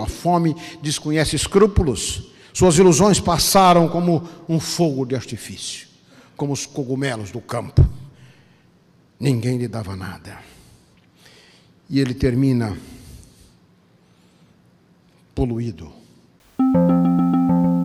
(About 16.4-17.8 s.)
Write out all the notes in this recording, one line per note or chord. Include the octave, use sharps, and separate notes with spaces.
C4
F3
C4
C4
C4
C4
F3
F3